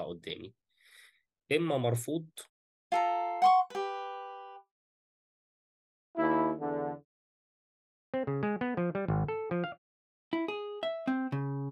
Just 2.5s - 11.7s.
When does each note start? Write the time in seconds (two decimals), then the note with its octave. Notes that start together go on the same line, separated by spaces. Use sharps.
2.92 F4 A4 A#5
3.42 F#5 C6 C#6
3.70 G4 B4
6.17 D#2 E4
6.60 E2 D3
8.14 C4
8.27 C#3
8.43 G#3
8.61 B3
8.77 F3
8.95 G3
9.08 G#1
9.28 A4
9.51 F3
9.64 F5
10.33 E4
10.48 G#4
10.83 E5
11.07 C4
11.32 C#3